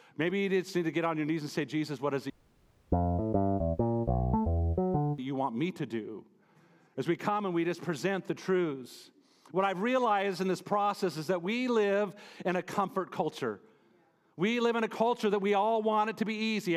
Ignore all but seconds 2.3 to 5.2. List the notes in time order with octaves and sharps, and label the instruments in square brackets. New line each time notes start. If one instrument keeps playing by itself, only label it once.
[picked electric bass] F2
A2
G2
E2
A#2
B1
A3
E2
F#3
D3